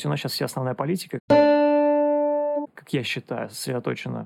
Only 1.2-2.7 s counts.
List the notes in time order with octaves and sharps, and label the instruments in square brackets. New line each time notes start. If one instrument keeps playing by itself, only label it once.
[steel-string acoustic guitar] D4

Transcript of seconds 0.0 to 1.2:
есть у нас сейчас вся основная политика,